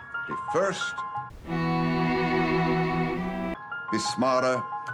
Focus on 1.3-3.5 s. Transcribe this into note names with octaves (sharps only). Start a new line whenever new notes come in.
E3 B3 F#4
F#3 B3 E4 G4